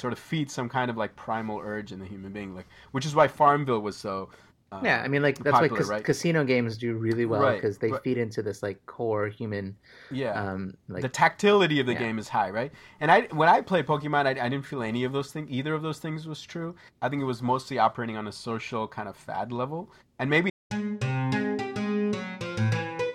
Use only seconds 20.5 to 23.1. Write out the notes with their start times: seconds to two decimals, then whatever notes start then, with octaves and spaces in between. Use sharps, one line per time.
20.71 G#3
21.01 C3
21.32 G#3
21.59 G4
21.76 G#3
22.13 F#3
22.41 F3
22.57 A2
22.72 E3
22.99 B4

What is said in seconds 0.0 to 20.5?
sort of feed some kind of like primal urge in the human being, like which is why Farmville was so. Uh, Yeah, I mean, like that's why popular, cas- right? casino games do really well Right, because they right. feed into this like core human, yeah. um, like the tactility of the Yeah. game is high, right? And I when I played Pokemon, I, I didn't feel any of those things. Either of those things was true. I think it was mostly operating on a social kind of fad level, and maybe